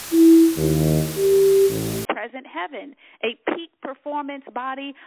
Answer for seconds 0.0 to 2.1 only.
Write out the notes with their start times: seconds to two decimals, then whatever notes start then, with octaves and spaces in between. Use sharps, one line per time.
0.12 E4
0.57 D#2
1.17 G4
1.69 A1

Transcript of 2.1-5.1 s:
present heaven. A peak performance body,